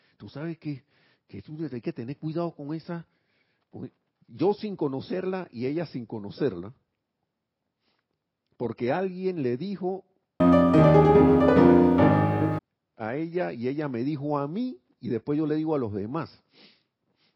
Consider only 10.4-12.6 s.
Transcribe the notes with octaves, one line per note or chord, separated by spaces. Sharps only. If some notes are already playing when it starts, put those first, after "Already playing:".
Already playing: F2 F3 D#5
D5
D#2 D#3 D#5
D5
G#4
G#4
F2 D#3 G#4
D5
B4
F2 D3 F3 A#4
G#1 G#2 D#3 D5
D#3